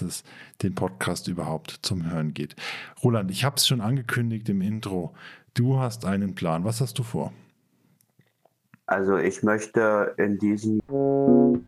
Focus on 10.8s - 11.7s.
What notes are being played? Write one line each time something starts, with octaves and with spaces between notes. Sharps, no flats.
C#3
B3 F4